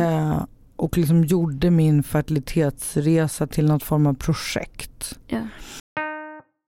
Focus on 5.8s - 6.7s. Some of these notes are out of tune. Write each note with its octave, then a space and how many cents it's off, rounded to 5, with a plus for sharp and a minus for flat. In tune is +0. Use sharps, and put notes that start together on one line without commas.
D#4 -20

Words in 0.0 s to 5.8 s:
eh, och liksom gjorde min fertilitetsresa till något form av projekt Ja.